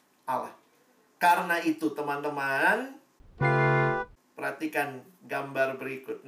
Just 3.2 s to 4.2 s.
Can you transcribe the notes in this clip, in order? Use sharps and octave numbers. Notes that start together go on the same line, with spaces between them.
C#3 A3 F4 G4 B4 C7